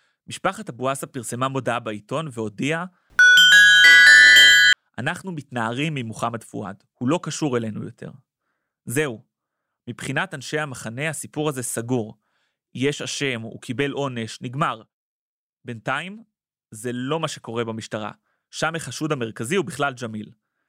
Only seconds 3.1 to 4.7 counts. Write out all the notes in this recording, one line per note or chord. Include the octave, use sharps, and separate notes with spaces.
F#6
G7
G#6
B6
A6
G7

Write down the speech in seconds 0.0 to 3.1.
משפחת אבו עסא פרסמה מודעה בעיתון והודיעה,